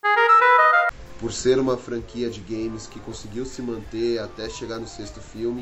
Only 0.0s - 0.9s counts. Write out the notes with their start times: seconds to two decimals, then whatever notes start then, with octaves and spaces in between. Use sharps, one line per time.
0.04 G#4
0.16 A#4
0.29 E6
0.41 B4
0.58 D#5
0.73 F5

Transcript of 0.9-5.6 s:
por ser uma franquia de games que conseguiu se manter até chegar no sexto filme.